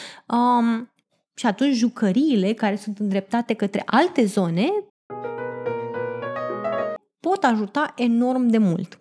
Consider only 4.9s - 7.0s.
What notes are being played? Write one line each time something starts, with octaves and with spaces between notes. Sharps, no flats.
B2 G#4
A#4
B2 B4
B4
A#2 A#4
A#2 B4
B2 C#5
D#5
G#3
E5
C#5
A#3 D#5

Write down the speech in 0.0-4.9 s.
Um, și atunci jucăriile care sunt îndreptate către alte zone